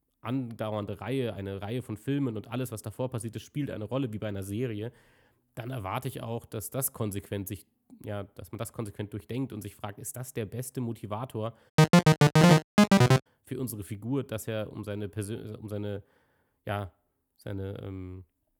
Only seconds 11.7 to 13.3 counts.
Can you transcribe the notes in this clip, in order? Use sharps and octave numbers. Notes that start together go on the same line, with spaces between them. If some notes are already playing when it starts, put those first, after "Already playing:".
D#3
F3
D#3
D3
D#3
F3
D#3
G#3
G3
B2
C3